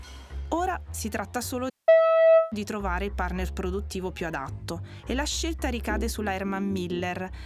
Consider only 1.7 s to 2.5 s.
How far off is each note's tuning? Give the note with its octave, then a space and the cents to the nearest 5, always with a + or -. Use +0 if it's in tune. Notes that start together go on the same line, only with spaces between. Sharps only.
E5 -20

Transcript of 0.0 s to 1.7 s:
Ora si tratta solo